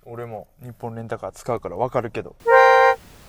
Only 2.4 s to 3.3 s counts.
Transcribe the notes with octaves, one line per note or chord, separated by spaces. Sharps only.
A#4 C5 G5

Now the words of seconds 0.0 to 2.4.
俺も日本レンタカー使うからわかるけど。